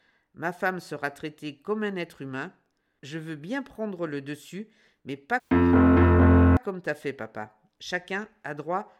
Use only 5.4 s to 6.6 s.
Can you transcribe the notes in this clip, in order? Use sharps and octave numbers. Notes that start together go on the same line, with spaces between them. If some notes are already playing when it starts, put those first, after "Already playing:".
F2
F1
F2
F1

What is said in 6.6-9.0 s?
comme t'as fait, papa. Chacun a droit